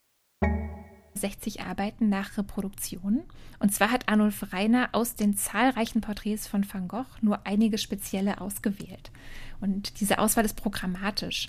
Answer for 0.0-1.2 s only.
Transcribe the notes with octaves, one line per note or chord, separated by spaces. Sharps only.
D#2 G3 A3 G#5 A#6 C#7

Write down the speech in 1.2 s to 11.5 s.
60 Arbeiten nach Reproduktion. Und zwar hat Arnulf Reiner aus den zahlreichen Porträts von Van Gogh nur einige spezielle ausgewählt. Und diese Auswahl ist programmatisch.